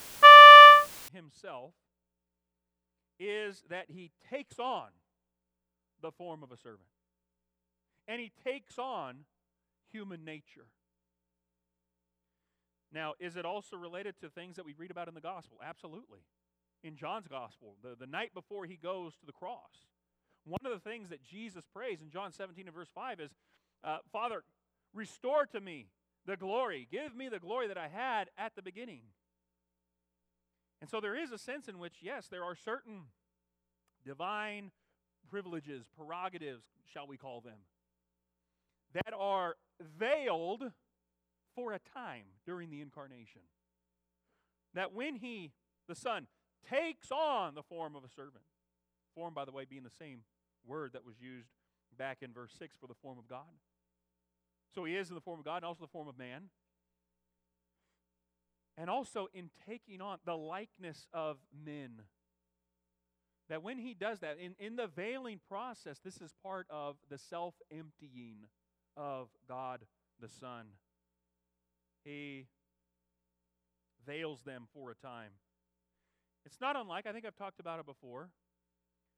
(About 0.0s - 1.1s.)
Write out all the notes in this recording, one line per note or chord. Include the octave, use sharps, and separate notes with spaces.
D5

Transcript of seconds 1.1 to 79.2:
himself is that he takes on the form of a servant. And he takes on human nature. Now, is it also related to things that we read about in the gospel? Absolutely. In John's gospel, the, the night before he goes to the cross, one of the things that Jesus prays in John 17 and verse 5 is uh, Father, restore to me the glory. Give me the glory that I had at the beginning. And so there is a sense in which, yes, there are certain divine privileges, prerogatives, shall we call them, that are veiled for a time during the incarnation. That when he, the Son, takes on the form of a servant, form, by the way, being the same word that was used back in verse 6 for the form of God. So he is in the form of God and also the form of man. And also in taking on the likeness of men. That when he does that, in, in the veiling process, this is part of the self emptying of God the Son. He veils them for a time. It's not unlike, I think I've talked about it before,